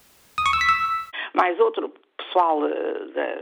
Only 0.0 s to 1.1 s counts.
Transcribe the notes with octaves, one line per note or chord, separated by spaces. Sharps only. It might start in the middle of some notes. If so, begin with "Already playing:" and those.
D#6
C#6
E6
B6
E6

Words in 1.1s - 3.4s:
mais outro pessoal eh,